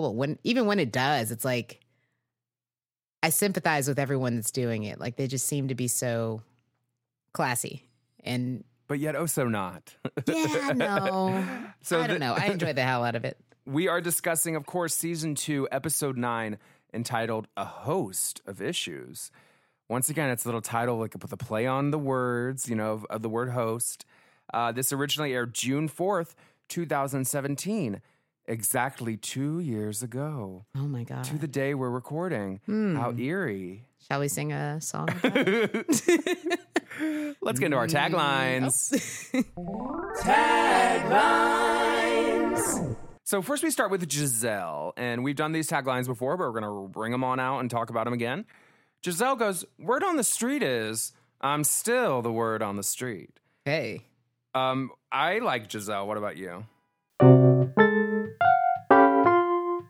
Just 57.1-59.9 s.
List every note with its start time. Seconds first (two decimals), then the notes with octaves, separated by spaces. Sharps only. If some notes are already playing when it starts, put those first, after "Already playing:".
57.20 C3 F#4 D5
57.77 G#3 A4 A6
58.41 F5 F#5
58.91 C#4 G4 A4 F5 B5
59.26 F4 C6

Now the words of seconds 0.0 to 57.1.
But when even when it does, it's like I sympathize with everyone that's doing it. Like they just seem to be so classy. And but yet oh so not. yeah, no. So I don't the- know. I enjoy the hell out of it. We are discussing, of course, season two, episode nine, entitled "A Host of Issues." Once again, it's a little title like with a play on the words, you know, of, of the word "host." Uh, this originally aired June fourth, two thousand seventeen, exactly two years ago, Oh my god. to the day we're recording. How eerie! Shall we sing a song? Let's get into our taglines. taglines. So first we start with Gizelle, and we've done these taglines before, but we're gonna bring them on out and talk about them again. Gizelle goes, "Word on the street is I'm still the word on the street." hey. Um, I like Gizelle. What about you?